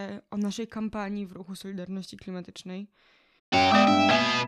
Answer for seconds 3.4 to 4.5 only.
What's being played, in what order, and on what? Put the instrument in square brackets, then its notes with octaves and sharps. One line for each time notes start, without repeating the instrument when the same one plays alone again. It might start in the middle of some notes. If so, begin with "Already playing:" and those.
[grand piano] F#2 [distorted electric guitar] F#4 C#5 [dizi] G5
[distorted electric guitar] G3 E5 [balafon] G#3 B3 D5 [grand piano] D6 D#6
[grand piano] G2 [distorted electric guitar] E5
[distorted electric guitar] B2 B3 [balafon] A#3 E5 G#5 [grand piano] G#6 B6 E7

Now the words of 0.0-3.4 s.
o naszej kampanii w ruchu Solidarności Klimatycznej,